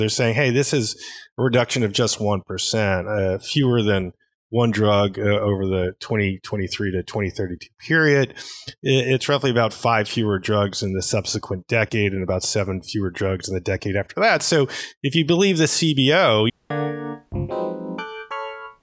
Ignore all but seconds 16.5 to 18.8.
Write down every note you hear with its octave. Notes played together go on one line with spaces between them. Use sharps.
D3 A#3 D5 F#5 A#5 G#6
G1 C#2 F3
F3 F#3 G#3 C4 D#4 B4
A4 D6 F#6 G6
A4 C#5 B5 C#6 F6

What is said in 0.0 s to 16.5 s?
they're saying, hey, this is a reduction of just 1%, uh, fewer than one drug uh, over the 2023 to 2032 period. It's roughly about five fewer drugs in the subsequent decade and about seven fewer drugs in the decade after that. So if you believe the CBO,